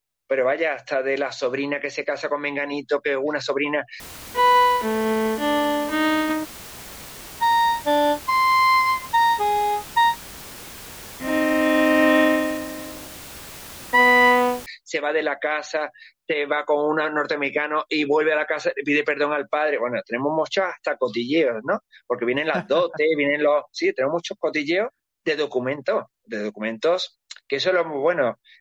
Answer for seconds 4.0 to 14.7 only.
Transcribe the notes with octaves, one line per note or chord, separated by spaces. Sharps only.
B4
A3
D4
D#4
A#5
D4
C6
A#5
G#4
A#5
C4 D#4
B3 B5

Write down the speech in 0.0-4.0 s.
pero vaya, hasta de la sobrina que se casa con Menganito, que una sobrina